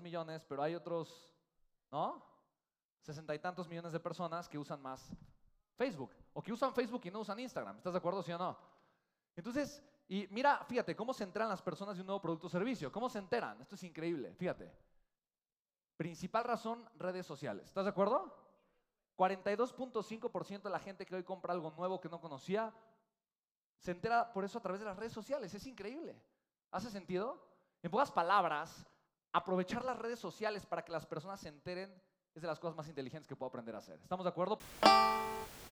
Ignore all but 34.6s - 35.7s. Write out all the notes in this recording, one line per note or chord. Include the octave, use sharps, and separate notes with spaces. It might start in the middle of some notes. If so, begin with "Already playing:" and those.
A3 G4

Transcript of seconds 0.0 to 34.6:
millones, pero hay otros, ¿no? Sesenta y tantos millones de personas que usan más Facebook. O que usan Facebook y no usan Instagram. ¿Estás de acuerdo, sí o no? Entonces, y mira, fíjate, cómo se enteran las personas de un nuevo producto o servicio. ¿Cómo se enteran? Esto es increíble, fíjate. Principal razón, redes sociales. ¿Estás de acuerdo? 42.5% de la gente que hoy compra algo nuevo que no conocía se entera por eso a través de las redes sociales. Es increíble. ¿Hace sentido? En pocas palabras, aprovechar las redes sociales para que las personas se enteren es de las cosas más inteligentes que puedo aprender a hacer. ¿Estamos de acuerdo?